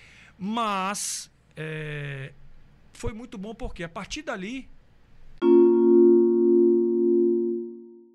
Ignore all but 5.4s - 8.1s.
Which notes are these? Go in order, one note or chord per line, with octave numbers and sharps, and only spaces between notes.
A#3 C#4 F4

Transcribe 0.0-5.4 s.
Mas é, foi muito bom porque a partir dali